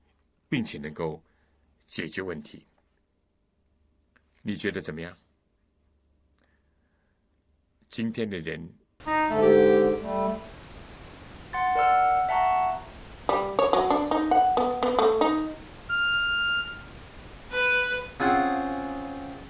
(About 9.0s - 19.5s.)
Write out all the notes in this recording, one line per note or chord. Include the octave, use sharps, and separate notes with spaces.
D#4
G#2 D3 A3
G4
G3 A3
F#5 C6 A6
A#4 D5 F#5 E6 F6
E5 F#5 A5 A#5 C#6
G3
C#5
F#3
D4
D#4
F#5
B3
B3
A3
D#4
F6
B4
C#3 C4 F4 G#4 C5 F#5